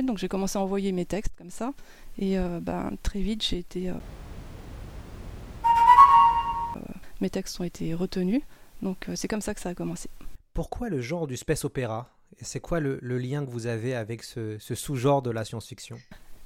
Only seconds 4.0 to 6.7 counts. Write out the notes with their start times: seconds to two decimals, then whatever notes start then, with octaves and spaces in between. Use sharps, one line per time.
5.64 A#5
5.75 A#5
5.86 B5
5.97 C#6
6.08 A#5